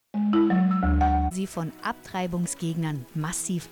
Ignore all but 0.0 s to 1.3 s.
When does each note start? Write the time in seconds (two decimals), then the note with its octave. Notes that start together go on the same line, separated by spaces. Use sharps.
0.14 G#3
0.33 E4
0.50 F#3
0.71 E6
0.83 D2
1.01 F#5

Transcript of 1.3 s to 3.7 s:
sie von Abtreibungsgegnern massiv